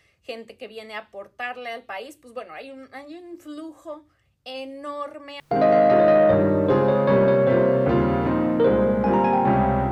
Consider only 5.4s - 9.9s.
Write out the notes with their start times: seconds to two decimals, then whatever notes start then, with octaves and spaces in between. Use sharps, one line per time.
5.51 D#3 G#3 C4 F5
5.62 D#5
5.72 F5
5.90 D#3 G#3 C#4 F4 D#5
6.00 C#5
6.08 D#5
6.29 G2 D#3 G3 C#5
6.68 C#3 G#3 C4 F4 G#4 C5
6.88 C#5
7.07 C3 G3 A#3 C#4 C#5
7.28 C#5
7.47 C3 G3 A#3 F4 C5
7.86 D#2 C#3 G3 C4 F4
8.25 A#2 F3 C4 D#4
8.60 A#4
8.64 C2 A#2 G#3 C5
9.04 A#2 G3 C4 F4 G#5
9.14 A#5
9.24 G#5
9.33 G5
9.44 C#2 C3 G3 C#4 F4